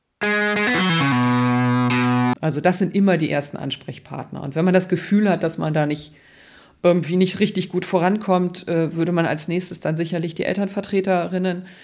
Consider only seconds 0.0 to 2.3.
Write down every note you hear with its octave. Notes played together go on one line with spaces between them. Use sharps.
G#3
G#3
B3
E3
F#3
E3
C#3
B2
B2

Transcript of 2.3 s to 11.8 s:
Also das sind immer die ersten Ansprechpartner. Und wenn man das Gefühl hat, dass man da nicht irgendwie nicht richtig gut vorankommt, äh, würde man als nächstes dann sicherlich die Elternvertreterinnen